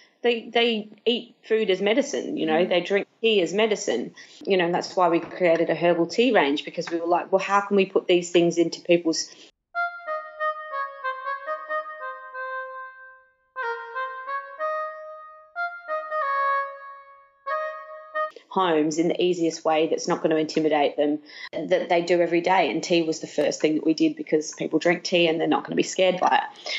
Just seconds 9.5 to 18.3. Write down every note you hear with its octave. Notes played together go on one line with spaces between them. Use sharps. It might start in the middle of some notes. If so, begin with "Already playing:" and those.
F5
D#5
D#5
C#5
C5
C#5
D#5
D#5
C5
C5
C5
A#4
C5
C#5
D#5
F5
D#5
D#5
C#5
C#5
D#5
D#5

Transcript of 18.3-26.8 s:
homes in the easiest way that's not going to intimidate them that they do every day? And tea was the first thing that we did because people drink tea and they're not going to be scared by it.